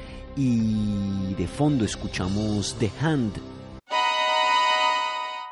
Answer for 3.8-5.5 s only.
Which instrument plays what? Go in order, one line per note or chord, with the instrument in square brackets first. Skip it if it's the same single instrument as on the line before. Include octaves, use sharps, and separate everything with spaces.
[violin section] D#5 F#5 A#5 B5 D#6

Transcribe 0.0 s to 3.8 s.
Y de fondo escuchamos The Hand,